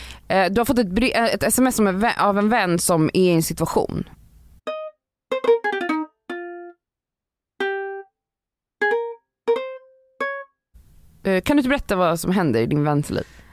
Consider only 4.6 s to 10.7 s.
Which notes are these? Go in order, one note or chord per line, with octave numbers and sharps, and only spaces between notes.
D#5
C5
C5
A#4
G#4
G4
F4
D#4
F4
G4
G#4
A#4
A#4
C5
C#5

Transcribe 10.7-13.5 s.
Eh, kan du inte berätta vad som händer i din väns liv?